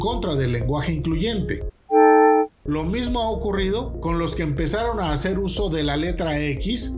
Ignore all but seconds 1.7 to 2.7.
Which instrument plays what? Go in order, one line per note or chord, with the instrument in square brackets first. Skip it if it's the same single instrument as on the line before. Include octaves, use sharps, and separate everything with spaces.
[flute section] D#4 A4 G5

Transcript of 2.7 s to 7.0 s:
Lo mismo ha ocurrido con los que empezaron a hacer uso de la letra X,